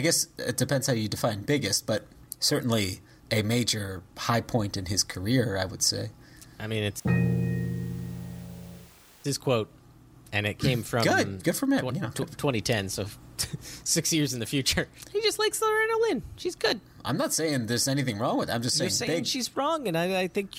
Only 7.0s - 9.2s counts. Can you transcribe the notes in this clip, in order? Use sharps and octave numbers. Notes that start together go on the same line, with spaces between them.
B1 F2 A#4 A#6 D#7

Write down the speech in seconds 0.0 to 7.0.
guess it depends how you define biggest, but certainly a major high point in his career, I would say. I mean, it's